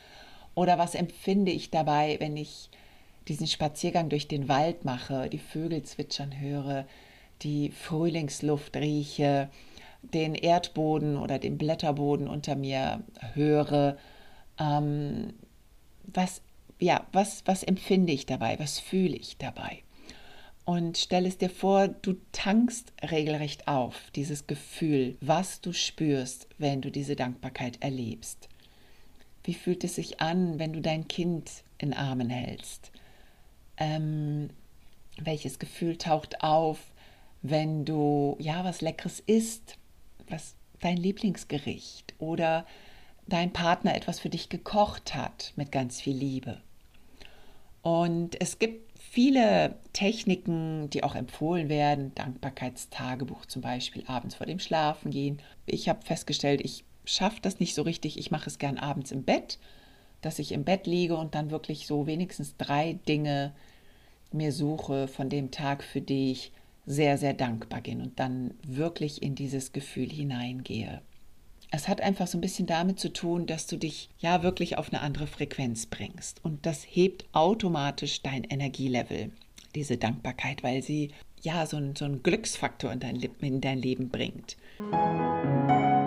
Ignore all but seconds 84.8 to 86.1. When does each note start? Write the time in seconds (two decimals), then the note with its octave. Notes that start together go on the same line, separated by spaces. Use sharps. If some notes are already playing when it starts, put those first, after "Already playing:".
Already playing: G#3
84.92 E3 G#5
85.18 B3
85.44 C#3
85.69 G#3 F#5